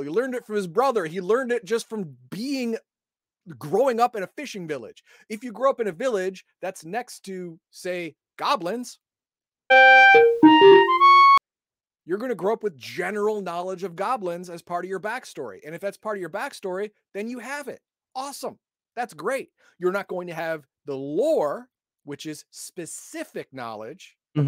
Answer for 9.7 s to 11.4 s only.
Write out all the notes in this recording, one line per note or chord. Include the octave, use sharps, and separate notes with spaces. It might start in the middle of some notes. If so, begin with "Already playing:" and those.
Already playing: C5 G5
A#4
D#4 A#5
G4
F4
C6
C#6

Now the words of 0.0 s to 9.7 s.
He learned it from his brother. He learned it just from being growing up in a fishing village. If you grow up in a village that's next to, say, goblins,